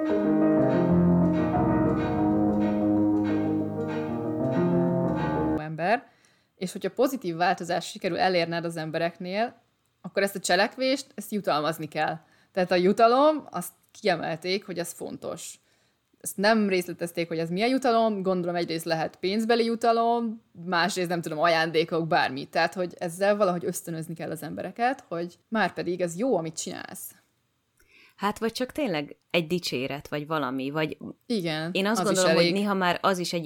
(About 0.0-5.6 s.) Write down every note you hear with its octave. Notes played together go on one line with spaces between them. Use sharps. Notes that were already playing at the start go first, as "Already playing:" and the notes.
Already playing: D#4
G#3
D#3
D#4
C3
F3
F2
C3
D#4
A#2
C2
D#4
D#3
G#2
G#2
G#2
G#2
D#4
G#2
G#2
G#4
D#3
D#3
D#3
A#3
A#3
A#2
D#4
C3
F3
C3
C3
D#2
D#2
D#3